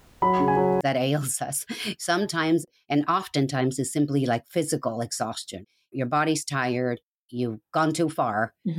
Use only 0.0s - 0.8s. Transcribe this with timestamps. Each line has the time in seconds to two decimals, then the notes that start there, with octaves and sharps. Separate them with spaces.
0.22 F#3 B5
0.39 C#3
0.48 G#5
0.57 F#3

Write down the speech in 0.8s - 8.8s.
that ails us. Sometimes and oftentimes is simply like physical exhaustion. Your body's tired, you've gone too far mm-hmm.